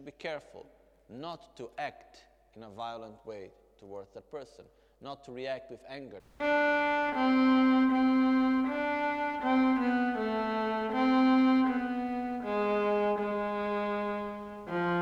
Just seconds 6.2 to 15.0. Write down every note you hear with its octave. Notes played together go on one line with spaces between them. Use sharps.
D4
C4
C4
D4
C4
B3
A3
C4
B3
G#3
G#3
F3